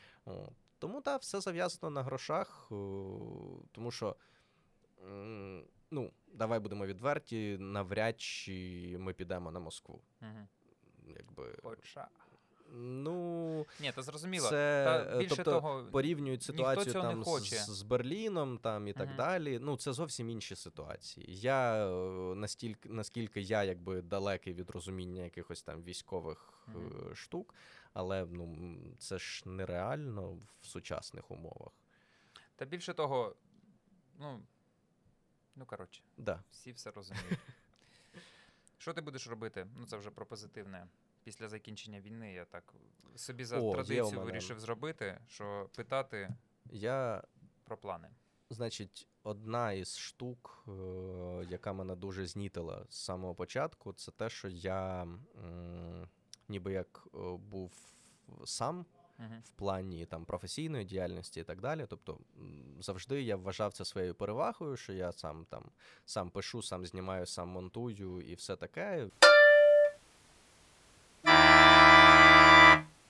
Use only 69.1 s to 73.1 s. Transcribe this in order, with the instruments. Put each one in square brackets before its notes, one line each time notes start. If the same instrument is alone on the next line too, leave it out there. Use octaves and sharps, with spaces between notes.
[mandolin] D5 F6
[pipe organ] D#2 D#3 E4 B5 D6 A6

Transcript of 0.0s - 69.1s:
От. Тому так, все зав'язано на грошах, тому що. Ну, давай будемо відверті, навряд чи ми підемо на Москву. Угу. Якби... Хоча. Ну ні, то зрозуміло. Це, Та більше тобто, того, порівнюють ситуацію там з, з Берліном там і так uh далі. Ну це зовсім інші ситуації. Я е, настільки, наскільки я якби далекий від розуміння якихось там військових uh штук, але ну це ж нереально в сучасних умовах. Та більше того, ну ну коротше, да. всі все розуміють. Що ти будеш робити? Ну це вже про позитивне після закінчення війни я так собі за О, традицію вирішив зробити, що питати я... про плани. Значить, одна із штук, е, яка мене дуже знітила з самого початку, це те, що я ніби як е, був сам в плані там професійної діяльності і так далі. Тобто завжди я вважав це своєю перевагою, що я сам там сам пишу, сам знімаю, сам монтую і все таке.